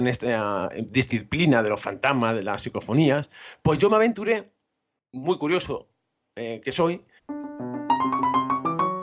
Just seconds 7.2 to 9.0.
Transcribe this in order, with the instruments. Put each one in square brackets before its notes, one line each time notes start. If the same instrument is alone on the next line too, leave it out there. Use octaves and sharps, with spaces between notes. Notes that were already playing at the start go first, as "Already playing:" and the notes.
[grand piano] D4
D4
B2
D4
C3 A#5
C6
C3
C#6
C3 B5
C3 C6
C3 C#6
E3 D6
F#3 C#6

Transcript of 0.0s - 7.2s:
en esta disciplina de los fantasmas, de las psicofonías, pues yo me aventuré, muy curioso eh, que soy,